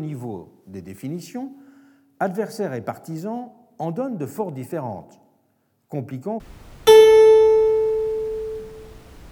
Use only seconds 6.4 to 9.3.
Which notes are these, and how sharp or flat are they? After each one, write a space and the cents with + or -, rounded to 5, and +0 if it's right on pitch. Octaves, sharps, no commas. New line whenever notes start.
A4 -5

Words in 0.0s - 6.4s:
niveau des définitions, adversaires et partisans en donnent de fort différentes, compliquant